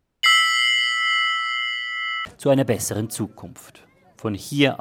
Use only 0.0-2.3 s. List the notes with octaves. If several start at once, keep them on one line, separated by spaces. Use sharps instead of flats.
E6 B6 C7 F#7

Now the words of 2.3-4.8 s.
zu einer besseren Zukunft. Von hier